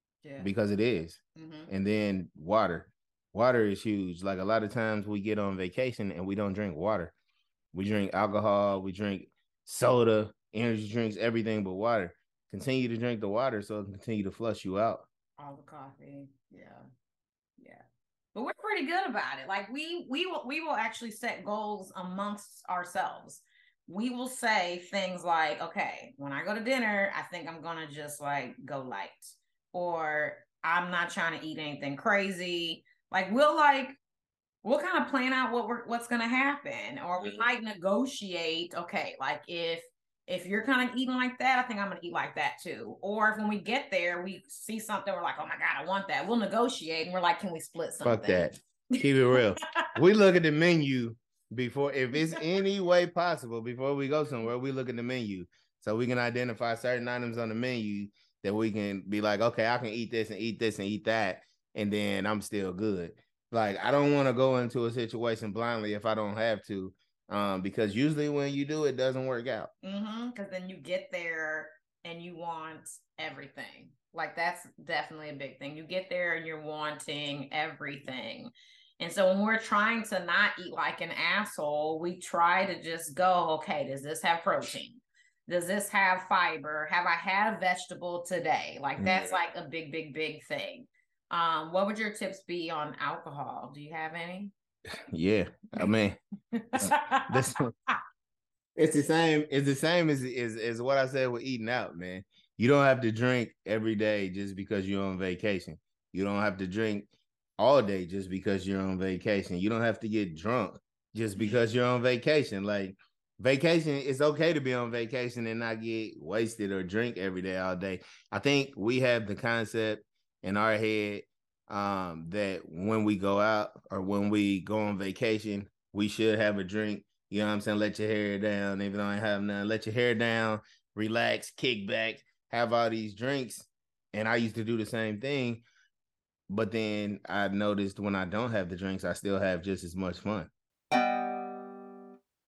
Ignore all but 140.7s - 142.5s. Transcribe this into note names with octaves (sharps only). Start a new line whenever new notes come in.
G3 B3 D#5 F#5 G5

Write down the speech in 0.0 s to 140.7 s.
Yeah. Because it is. Mm-hmm. And then water. Water is huge. Like a lot of times we get on vacation and we don't drink water. We drink alcohol, we drink soda, energy drinks, everything but water. Continue to drink the water so it can continue to flush you out. All the coffee. Yeah. Yeah but we're pretty good about it. Like we we will we will actually set goals amongst ourselves. We will say things like, okay, when I go to dinner, I think I'm gonna just like go light, or I'm not trying to eat anything crazy. Like we'll like we'll kind of plan out what we're what's gonna happen, or we mm-hmm. might negotiate. Okay, like if if you're kind of eating like that, I think I'm gonna eat like that too. Or if when we get there, we see something, we're like, oh my god, I want that. We'll negotiate, and we're like, can we split something? Fuck that. Keep it real. we look at the menu before, if it's any way possible, before we go somewhere, we look at the menu so we can identify certain items on the menu that we can be like, okay, I can eat this and eat this and eat that, and then I'm still good. Like I don't want to go into a situation blindly if I don't have to um, because usually when you do, it doesn't work out. Because mm-hmm, then you get there and you want everything. Like that's definitely a big thing. You get there and you're wanting everything. And so when we're trying to not eat like an asshole, we try to just go, okay, does this have protein? Does this have fiber? Have I had a vegetable today? Like that's like a big, big, big thing. Um, what would your tips be on alcohol? Do you have any? Yeah, I mean, this, it's the same. It's the same as, as as what I said with eating out, man. You don't have to drink every day just because you're on vacation. You don't have to drink all day just because you're on vacation. You don't have to get drunk just because you're on vacation. Like vacation, it's okay to be on vacation and not get wasted or drink every day all day. I think we have the concept in our head um, that when we go out or when we go on vacation, we should have a drink. You know what I'm saying? Let your hair down, even though I have none. Let your hair down, relax, kick back, have all these drinks. And I used to do the same thing. But then I noticed when I don't have the drinks, I still have just as much fun.